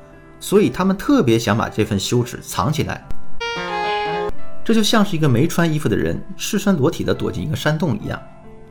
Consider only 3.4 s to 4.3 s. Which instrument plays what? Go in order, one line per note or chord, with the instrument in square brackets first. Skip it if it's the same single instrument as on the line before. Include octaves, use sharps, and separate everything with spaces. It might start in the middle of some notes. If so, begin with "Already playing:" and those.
Already playing: [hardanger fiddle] A#4
[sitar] F3
[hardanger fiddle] G#4
[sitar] G#3
D#3
F3